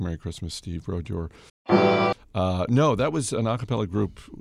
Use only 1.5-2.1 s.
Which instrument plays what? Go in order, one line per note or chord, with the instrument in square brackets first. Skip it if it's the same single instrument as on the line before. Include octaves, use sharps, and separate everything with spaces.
[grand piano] A1 G2 F#3 [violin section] G4 B4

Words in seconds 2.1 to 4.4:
Uh, no, that was an a cappella group